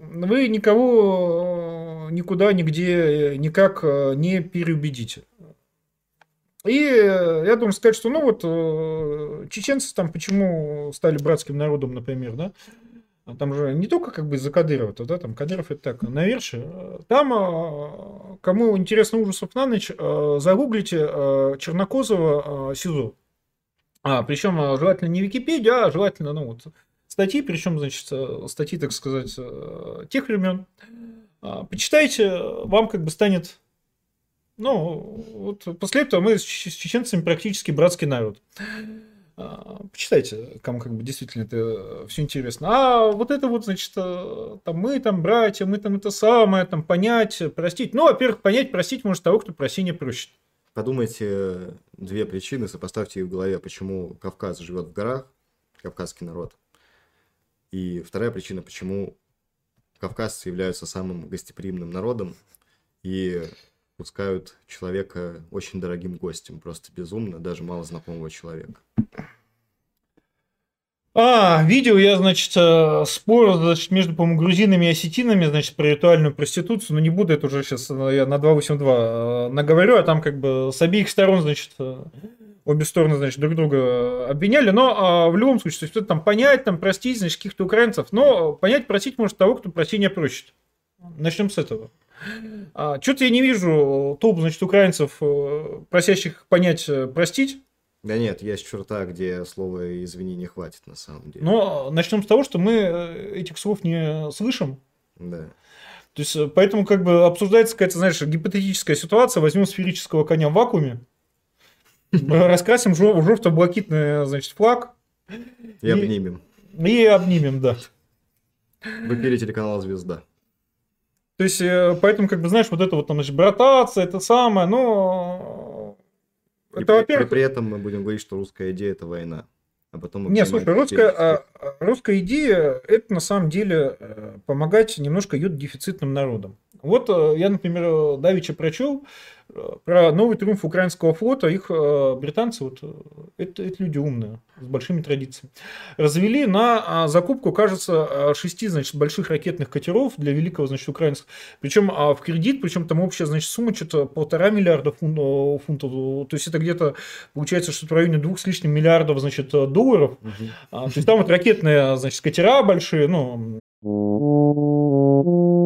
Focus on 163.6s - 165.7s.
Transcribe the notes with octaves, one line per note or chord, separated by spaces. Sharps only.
G#2
D3
D3
C#3
F3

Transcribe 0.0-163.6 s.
вы никого никуда, нигде, э, никак э, не переубедите. И э, я должен сказать, что, ну вот, чеченцы там почему стали братским народом, например, да? А Там же не только как бы из-за Кадырова, да, там Кадыров это так, навершие. Там, кому интересно ужасов на ночь, загуглите Чернокозова СИЗО. А, причем желательно не Википедия, а желательно, ну вот, статьи, причем, значит, статьи, так сказать, тех времен. А, Почитайте, вам как бы станет ну, вот после этого мы с чеченцами практически братский народ. А, Почитайте, кому как бы действительно это все интересно. А вот это вот, значит, э, там мы там братья, мы там это самое, там понять, простить. Ну, во-первых, понять, простить может того, кто прощения просит. Подумайте две причины, сопоставьте их в голове, почему Кавказ живет в горах, кавказский народ. И вторая причина, почему кавказцы являются самым гостеприимным народом и пускают человека очень дорогим гостем, просто безумно, даже мало знакомого человека. А, видео я, значит, э, спор значит, между, по-моему, грузинами и осетинами, значит, про ритуальную проституцию, но не буду, это уже сейчас я на 282 э, наговорю, а там как бы с обеих сторон, значит, э, обе стороны, значит, друг друга обвиняли, но а, в любом случае, то есть это там понять, там простить, значит, каких-то украинцев, но понять, простить может того, кто прощения просит. Начнем с этого. А, Что-то я не вижу толп, значит, украинцев, э, просящих понять, э, простить. Да нет, есть черта, где слова «извини» не хватит на самом деле. Но начнем с того, что мы э, этих слов не слышим. Да. То есть, э, поэтому как бы обсуждается какая-то, знаешь, гипотетическая ситуация. Возьмем сферического коня в вакууме, раскрасим в жё- в жовто-блакитный, значит, флаг И обнимем. и обнимем, да. В эфире телеканала «Звезда». То есть, э, поэтому, как бы, знаешь, вот это вот, там, значит, братация, это самое, но... И Это, при, при этом мы будем говорить, что русская идея– это война. А потом мы Не, понимаем, слушай, русская, а, а, русская идея это на самом деле э, помогать немножко йод-дефицитным народам. Вот э, я, например, Давича прочел э, про новый триумф украинского флота. Их э, британцы, вот, э, это, это люди умные, с большими традициями, развели на а, закупку, кажется, а, шести, значит, больших ракетных катеров для великого, значит, украинского. Причем а, в кредит, причем там общая, значит, сумма что-то полтора миллиарда фун- э, фунтов. То есть это где-то получается, что в районе двух с лишним миллиардов, значит, долларов. А, То есть там вот ракетные, значит, катера большие, ну,